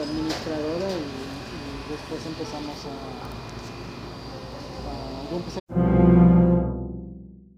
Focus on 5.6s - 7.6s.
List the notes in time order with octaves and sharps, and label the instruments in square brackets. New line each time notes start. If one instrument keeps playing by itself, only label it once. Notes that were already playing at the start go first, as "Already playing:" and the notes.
[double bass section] C2 B2 F3